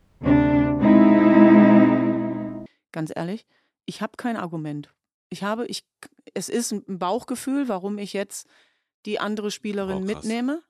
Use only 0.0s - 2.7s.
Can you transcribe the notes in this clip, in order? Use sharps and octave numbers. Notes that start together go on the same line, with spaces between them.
D2 C3 D4
B2 G#3 C4 D#4 E4